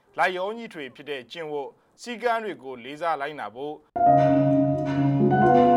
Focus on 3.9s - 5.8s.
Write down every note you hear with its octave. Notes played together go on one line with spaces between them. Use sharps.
F5
C#3 D#5
C#3
C#3
C#3
C#3
G#3
F#5
B3 F4 F5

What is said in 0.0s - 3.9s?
လိုက်ရောညီထွေဖြစ်တဲ့ကျင့်ဝတ်စီကမ်းတွေကိုလေးစားလိုက်နာဖို့